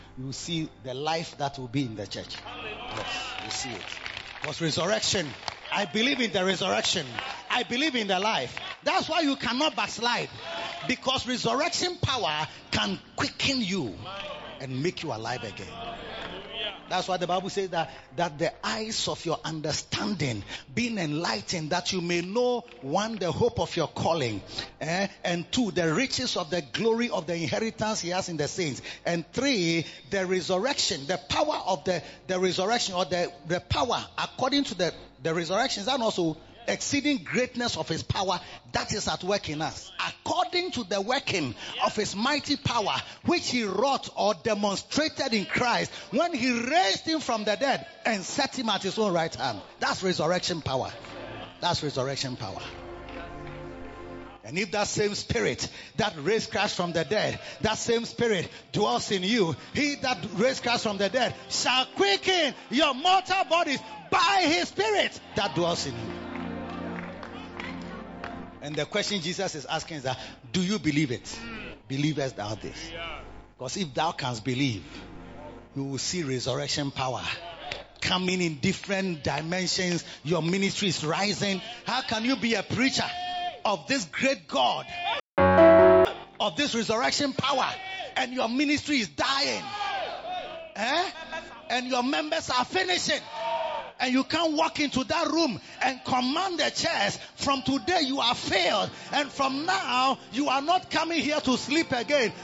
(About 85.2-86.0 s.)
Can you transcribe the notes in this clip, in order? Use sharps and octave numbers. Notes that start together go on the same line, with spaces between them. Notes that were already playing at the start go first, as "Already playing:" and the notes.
F#2
E4
F#3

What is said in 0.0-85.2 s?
You see the life that will be in the church. Yes, you see it. Because resurrection, I believe in the resurrection. I believe in the life. That's why you cannot backslide. Because resurrection power can quicken you and make you alive again. That's why the Bible says that, that the eyes of your understanding being enlightened that you may know one, the hope of your calling, eh? and two, the riches of the glory of the inheritance he has in the saints, and three, the resurrection, the power of the, the resurrection or the, the power according to the, the resurrections and also exceeding greatness of his power that is at work in us. According to the working of his mighty power which he wrought or demonstrated in Christ when he raised him from the dead and set him at his own right hand. That's resurrection power. That's resurrection power. And if that same spirit that raised Christ from the dead, that same spirit dwells in you, he that raised Christ from the dead shall quicken your mortal bodies by his spirit that dwells in you. And the question Jesus is asking is that, do you believe it? Believest thou this? Because if thou canst believe, you will see resurrection power coming in different dimensions. Your ministry is rising. How can you be a preacher of this great God,